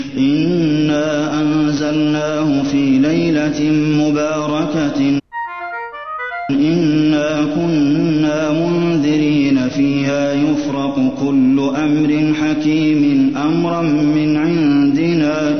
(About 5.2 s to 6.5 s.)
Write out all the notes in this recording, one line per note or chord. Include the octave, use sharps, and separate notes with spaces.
A#5
F4
F5
A#4
D5
D#5
B4
F5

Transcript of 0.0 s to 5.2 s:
إنا أنزلناه في ليلة مباركة.